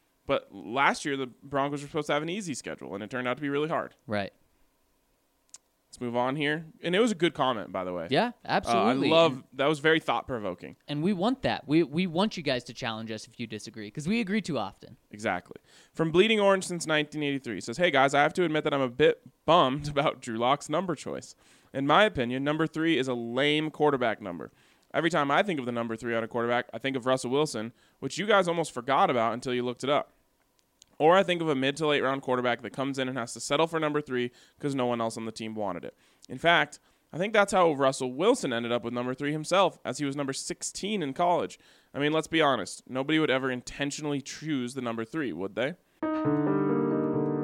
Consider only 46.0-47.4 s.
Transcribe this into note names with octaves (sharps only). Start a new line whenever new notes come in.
D#4
D3
G3
A#3
D#4
D3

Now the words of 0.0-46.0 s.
But last year the Broncos were supposed to have an easy schedule and it turned out to be really hard. Right. Let's move on here. And it was a good comment, by the way. Yeah, Uh, I absolutely. love that was very thought provoking. and we want that. We we want you guys to challenge us if you disagree because we agree too often. Exactly. From Bleeding Orange since 1983 says, "Hey guys, I have to admit that I'm a bit bummed about Drew Lock's number choice. In my opinion, number three is a lame quarterback number. Every time I think of the number three on a quarterback, I think of Russell Wilson, which you guys almost forgot about until you looked it up. Or I think of a mid to late round quarterback that comes in and has to settle for number three because no one else on the team wanted it. In fact, I think that's how Russell Wilson ended up with number three himself, as he was number 16 in college. I mean, let's be honest. Nobody would ever intentionally choose the number three, would they?